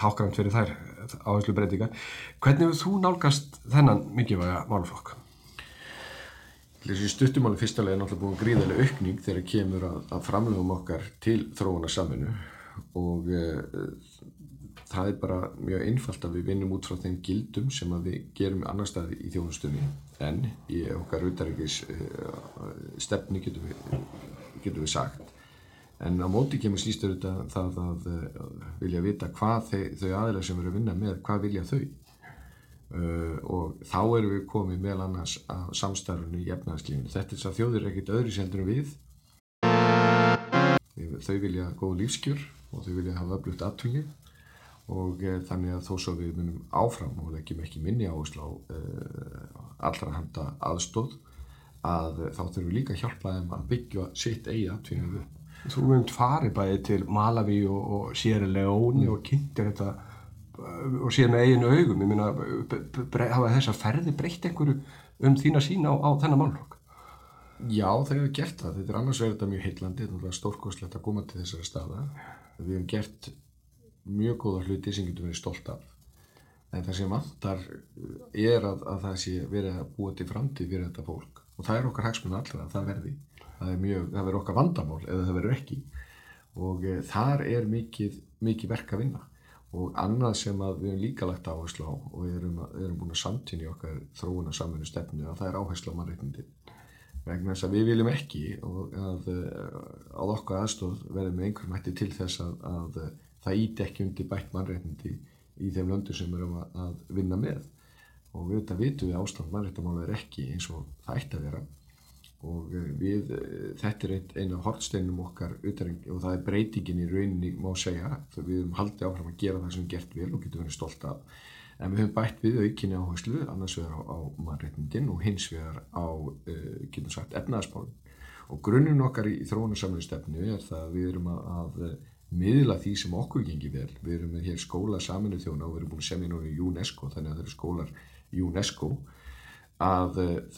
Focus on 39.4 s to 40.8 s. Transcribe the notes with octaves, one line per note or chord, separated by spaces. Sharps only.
A#2 F3 A3
C#3 F3 C4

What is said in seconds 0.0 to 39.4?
tákant fyrir þær áherslu breytingar hvernig hefur þú nálgast þennan mikilvæga málflokk? Þessi stuttumáli fyrstulega er náttúrulega búin gríðarlega aukning þegar kemur að, að framlegum okkar til þróunarsamlunu og uh, það er bara mjög einfalt að við vinnum út frá þeim gildum sem við gerum annar staði í þjónustunni. En í okkar auðarikis uh, stefni getum við, getum við sagt. En á móti kemur slýstur þetta það að uh, vilja vita hvað þau, þau aðeins sem eru að vinna með, hvað vilja þau uh, og þá erum við komið meðal annars að samstarfunu í efnaðarslífinu þetta er þess að þjóður er ekkit öðru seldur en við